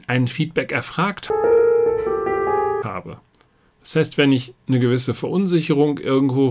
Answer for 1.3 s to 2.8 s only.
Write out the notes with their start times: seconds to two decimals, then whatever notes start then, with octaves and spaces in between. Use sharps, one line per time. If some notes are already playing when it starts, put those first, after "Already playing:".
Already playing: G#4 A4
1.44 A#4
1.86 A4
2.07 G4
2.26 G4
2.47 G#4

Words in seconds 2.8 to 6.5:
habe. Das heißt, wenn ich eine gewisse Verunsicherung irgendwo